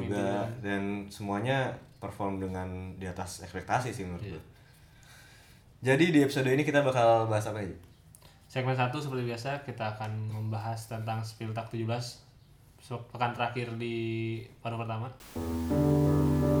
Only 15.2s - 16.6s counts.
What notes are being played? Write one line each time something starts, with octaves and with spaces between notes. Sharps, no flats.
E2
D3 G3 D4
E2
D3 G3 D4